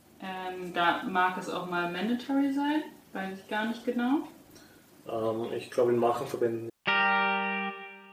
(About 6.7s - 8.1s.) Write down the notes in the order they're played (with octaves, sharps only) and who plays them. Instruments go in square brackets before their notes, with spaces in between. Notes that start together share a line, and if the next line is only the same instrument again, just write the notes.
[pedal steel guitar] G3 G4 A#4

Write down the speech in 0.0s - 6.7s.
Ähm, da mag es auch mal mandatory sein, weiß ich gar nicht genau. Ähm, ich glaube in Machenverbänden,